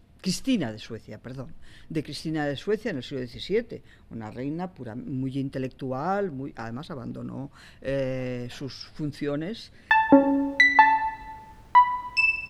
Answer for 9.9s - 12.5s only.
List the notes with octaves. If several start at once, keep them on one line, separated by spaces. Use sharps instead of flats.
A5
C#4
B6
A5
B5
E7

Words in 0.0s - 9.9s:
Cristina de Suecia, perdón, de Cristina de Suecia en el siglo XVII, una reina pura, muy intelectual, muy, además abandonó eh, sus funciones,